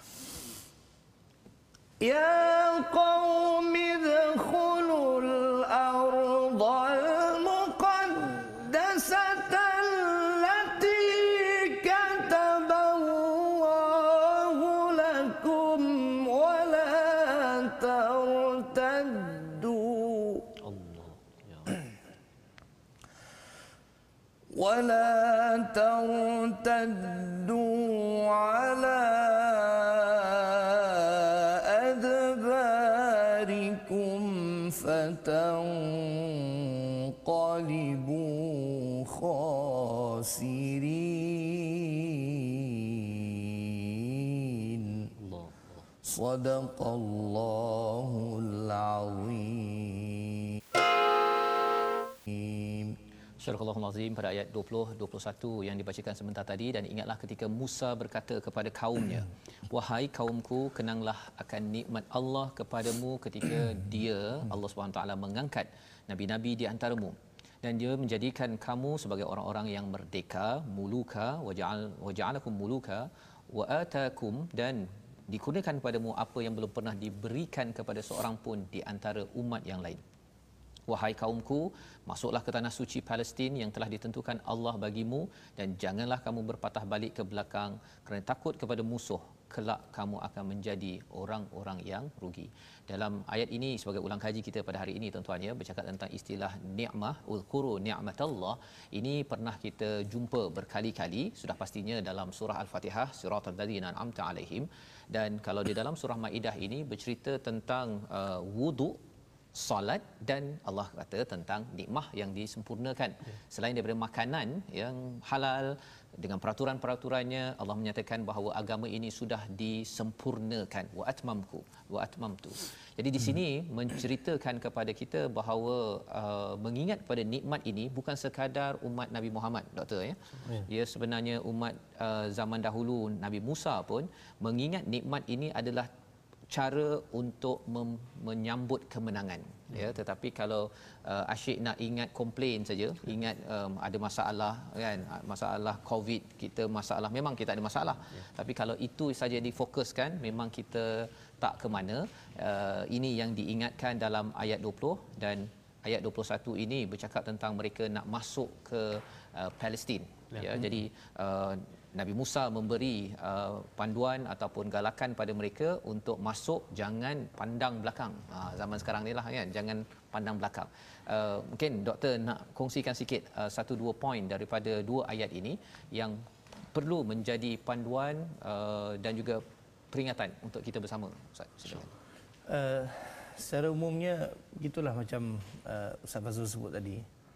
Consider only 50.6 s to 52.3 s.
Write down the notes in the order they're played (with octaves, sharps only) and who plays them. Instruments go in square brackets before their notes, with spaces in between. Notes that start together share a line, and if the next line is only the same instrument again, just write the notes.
[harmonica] A#3 C5 E6 [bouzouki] F4 G#4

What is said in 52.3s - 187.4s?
Surah Al-Azim pada ayat 20 21 yang dibacakan sebentar tadi. Dan ingatlah ketika Musa berkata kepada kaumnya wahai kaumku kenanglah akan nikmat Allah kepadamu ketika dia Allah taala mengangkat nabi-nabi di antaramu. Dan dia menjadikan kamu sebagai orang-orang yang merdeka muluka waja'al waja'alakum muluka wa atakum dan dikurniakan kepadamu apa yang belum pernah diberikan kepada seorang pun di antara umat yang lain Wahai kaumku, masuklah ke tanah suci Palestin yang telah ditentukan Allah bagimu dan janganlah kamu berpatah balik ke belakang kerana takut kepada musuh. Kelak kamu akan menjadi orang-orang yang rugi. Dalam ayat ini sebagai ulang kaji kita pada hari ini tuan-tuan ya bercakap tentang istilah ni'mah ulkuru ni'matallah. Ini pernah kita jumpa berkali-kali sudah pastinya dalam surah Al-Fatihah siratal ladzina an'amta alaihim dan kalau di dalam surah Maidah ini bercerita tentang uh, wuduk solat dan Allah kata tentang nikmah yang disempurnakan. Ya. selain daripada makanan yang halal dengan peraturan-peraturannya Allah menyatakan bahawa agama ini sudah disempurnakan. Wa atmamku wa atmamtu. Jadi di sini hmm. menceritakan kepada kita bahawa uh, mengingat pada nikmat ini bukan sekadar umat Nabi Muhammad doktor ya. Ya, ya sebenarnya umat uh, zaman dahulu Nabi Musa pun mengingat nikmat ini adalah cara untuk mem- menyambut kemenangan hmm. ya tetapi kalau uh, asyik nak ingat komplain saja ingat um, ada masalah kan masalah covid kita masalah memang kita ada masalah. Ya. tapi kalau itu saja difokuskan memang kita tak ke mana. Uh, ini yang diingatkan dalam ayat 20 dan ayat 21 ini bercakap tentang mereka nak masuk ke uh, Palestin ya, ya. Jadi uh, Nabi Musa memberi uh, panduan ataupun galakan pada mereka untuk masuk jangan pandang belakang. Uh, zaman sekarang ni lah kan jangan pandang belakang. Uh, mungkin doktor nak kongsikan sikit uh, satu dua poin daripada dua ayat ini yang perlu menjadi panduan uh, dan juga peringatan untuk kita bersama. Ustaz, silakan. Uh, secara umumnya gitulah macam uh, Ustaz Fazul sebut tadi.